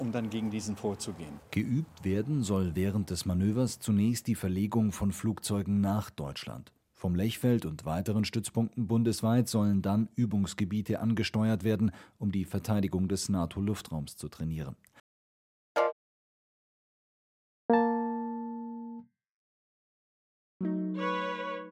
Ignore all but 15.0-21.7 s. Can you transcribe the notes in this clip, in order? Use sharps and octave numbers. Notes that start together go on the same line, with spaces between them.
F3 A#4 D5 D#5 F5 G#5
A#3 A5
F#3 A3 D#4
B4 C#5 C#6